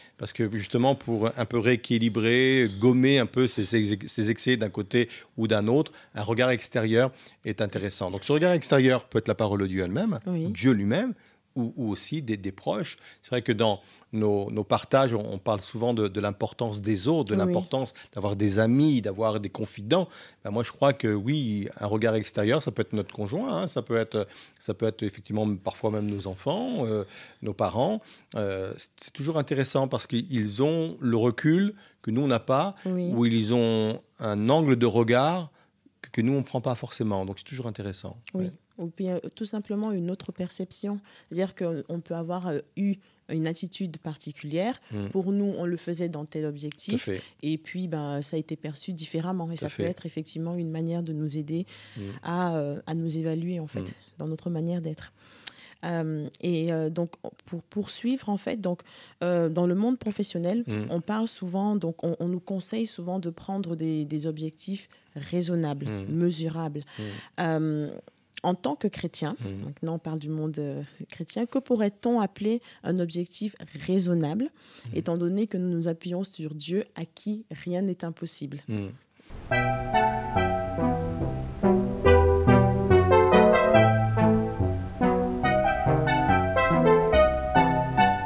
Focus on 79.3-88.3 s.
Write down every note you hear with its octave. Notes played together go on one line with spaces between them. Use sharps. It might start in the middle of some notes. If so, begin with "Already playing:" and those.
B2 E5 G5
A3 F#5 A5
F#2 E5 G5
E3 B3
C2
B2 G3
E2 G4 B4
B2 G3 G4
F#2 F#4
A4 C5
F#3 A3 B4 D#5
C5 E5
A2 E5 G5
E3 A3
F#2
F#3 B3
C2 D#5 F#5
E5 G5
C3 D#3
F#5 A5
F#2 E5 G5
C5 E5
E3 B3
A4 C5
C2 D#5 F#5
C3 E3 F#5 A5
G2 F#5 A5